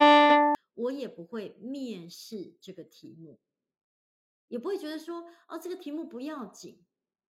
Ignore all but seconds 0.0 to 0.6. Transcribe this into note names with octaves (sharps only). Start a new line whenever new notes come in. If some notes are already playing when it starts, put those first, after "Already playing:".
Already playing: D4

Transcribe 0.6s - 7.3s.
我也不会蔑视这个题目，也不会觉得说，哦，这个题目不要紧。